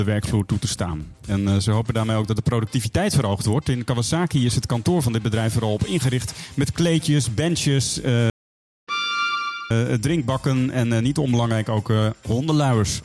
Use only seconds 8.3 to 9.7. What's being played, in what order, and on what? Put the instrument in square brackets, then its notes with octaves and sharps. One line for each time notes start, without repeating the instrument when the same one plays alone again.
[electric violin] D6 F6